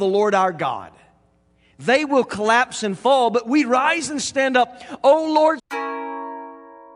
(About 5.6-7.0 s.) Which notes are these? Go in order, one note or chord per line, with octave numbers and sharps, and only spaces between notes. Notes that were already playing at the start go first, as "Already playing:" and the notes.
C#4 E4 A#4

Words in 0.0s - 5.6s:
the Lord our God. They will collapse and fall, but we rise and stand up. O Lord,